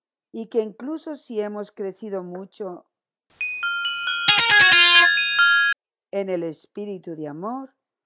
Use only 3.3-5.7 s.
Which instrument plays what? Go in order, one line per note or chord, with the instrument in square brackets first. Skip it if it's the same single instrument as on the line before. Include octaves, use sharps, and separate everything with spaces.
[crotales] D#7
F6
F#7
F#6
[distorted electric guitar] G#4 [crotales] F7
[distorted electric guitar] A#4
[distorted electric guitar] G#4 [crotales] G#6
[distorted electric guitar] F#4
[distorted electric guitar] F4 [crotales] F7
[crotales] G#6
D#7
F6